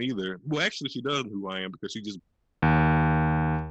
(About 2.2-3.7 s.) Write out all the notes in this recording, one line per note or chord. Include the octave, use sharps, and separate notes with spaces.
D#2